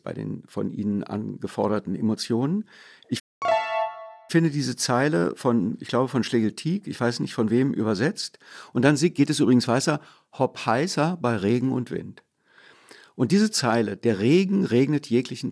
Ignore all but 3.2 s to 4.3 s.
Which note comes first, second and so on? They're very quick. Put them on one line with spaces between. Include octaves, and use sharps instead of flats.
C#6 F5 E5 A5